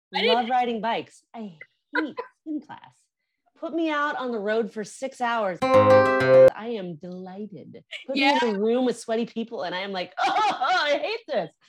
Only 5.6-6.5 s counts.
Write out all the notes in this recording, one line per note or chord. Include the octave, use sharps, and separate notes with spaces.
C4
G#2
G4
E5
C3
F4